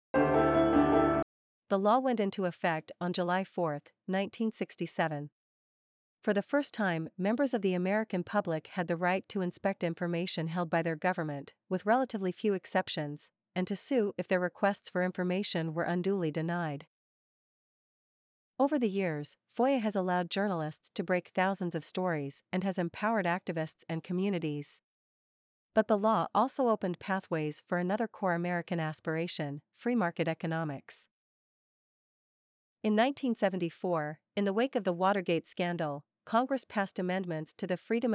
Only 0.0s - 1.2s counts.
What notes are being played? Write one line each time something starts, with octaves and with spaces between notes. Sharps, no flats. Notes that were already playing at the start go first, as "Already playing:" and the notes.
D2 D3 A3 G4 C5
E4 A4
E4
D2 D3 A3 D4 G4
E4 A4